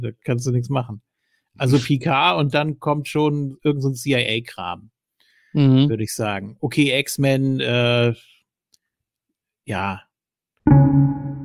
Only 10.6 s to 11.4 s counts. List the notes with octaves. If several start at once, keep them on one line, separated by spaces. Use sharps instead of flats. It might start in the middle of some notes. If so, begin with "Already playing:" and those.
D4
C#3 C#4